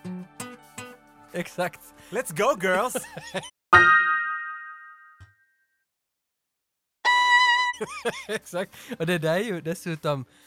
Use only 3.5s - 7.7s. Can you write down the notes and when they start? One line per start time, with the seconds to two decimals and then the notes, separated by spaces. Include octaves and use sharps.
3.73 D#6 F6 G6 A#6
7.05 B5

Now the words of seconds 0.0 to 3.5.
Exakt. Let's go girls!